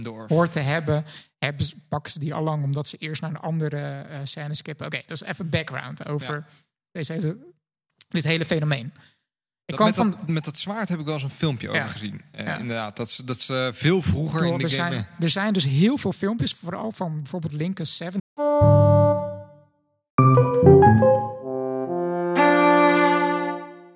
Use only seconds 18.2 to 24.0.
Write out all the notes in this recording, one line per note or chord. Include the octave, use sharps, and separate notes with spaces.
D4
G#2 D3 F#3
C3 D6
B4
F2 C#3 G4
A2 G#5
C5
C3
F3
D4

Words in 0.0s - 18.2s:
hoort te hebben, hebben ze, pakken ze die al lang omdat ze eerst naar een andere eh scène skippen. Oké, dat is even background over deze dit hele fenomeen. Dat kwam met, van, dat, met dat zwaard heb ik wel eens een filmpje over gezien. Eh. Inderdaad, dat ze, dat ze veel vroeger in de er, game... zijn, er zijn dus heel veel filmpjes, vooral van bijvoorbeeld Linkus 7.